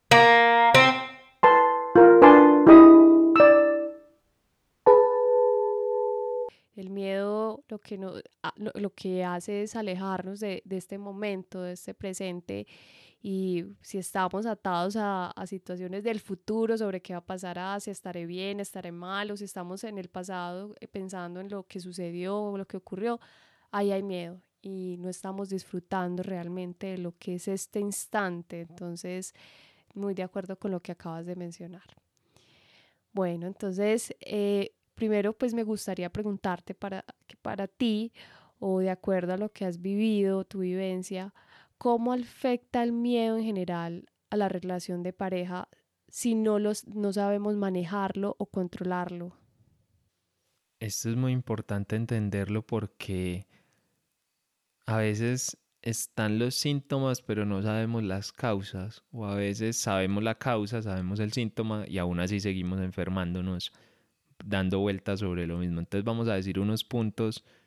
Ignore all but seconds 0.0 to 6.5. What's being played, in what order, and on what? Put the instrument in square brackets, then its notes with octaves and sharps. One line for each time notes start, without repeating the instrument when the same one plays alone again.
[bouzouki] A#3
C4
[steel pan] B4 A5 C6
F4 A#4
D4 B4 G#5 A5 C6 D6
E4 G4 G#4 D#5 B5 D#6
D5 E6
[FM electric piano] G#4 B4 A5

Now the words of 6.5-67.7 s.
El miedo lo que, no, lo, que hace es alejarnos de, de, este momento, de este presente. Y si estamos atados a, a, situaciones del futuro, sobre qué va a pasar, ah, si estaré bien, estaré mal, o si estamos en el pasado eh, pensando en lo que sucedió, lo que ocurrió, ahí hay miedo y no estamos disfrutando realmente de lo que es este instante. Entonces, muy de acuerdo con lo que acabas de mencionar. Bueno, entonces, eh, primero pues me gustaría preguntarte para, para ti o de acuerdo a lo que has vivido, tu vivencia, ¿cómo afecta el miedo en general a la relación de pareja si no, los, no sabemos manejarlo o controlarlo? Esto es muy importante entenderlo porque a veces están los síntomas, pero no sabemos las causas, o a veces sabemos la causa, sabemos el síntoma y aún así seguimos enfermándonos, dando vueltas sobre lo mismo. Entonces vamos a decir unos puntos